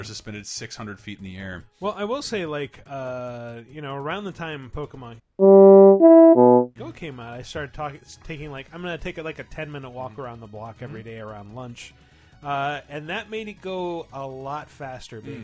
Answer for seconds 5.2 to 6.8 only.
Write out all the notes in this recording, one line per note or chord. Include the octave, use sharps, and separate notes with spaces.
G3
E4
B2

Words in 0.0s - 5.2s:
suspended 600 feet in the air. Well, I will say, like, uh, you know, around the time Pokemon